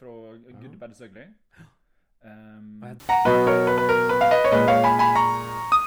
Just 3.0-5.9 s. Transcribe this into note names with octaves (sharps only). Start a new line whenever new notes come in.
F#5 A#5
B2 F#3 B4 D#5
A#4 C#5
B4
B4
A#4
B4
F5
B4 D#5
C#5
A#2 G#3 B4 D#5
C#5 F5
G#5 B5
G#5 B5
A#5 C#6
D#6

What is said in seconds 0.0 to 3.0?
fra Ja. Good Bad Søgli. Um, Og jeg